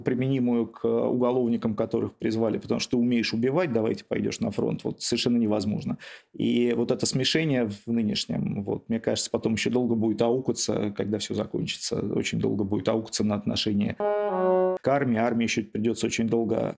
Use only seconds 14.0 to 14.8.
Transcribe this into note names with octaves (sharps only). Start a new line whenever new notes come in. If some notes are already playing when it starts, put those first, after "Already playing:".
Already playing: G#3
F#3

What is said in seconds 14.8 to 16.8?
к армии. Армии еще придется очень долго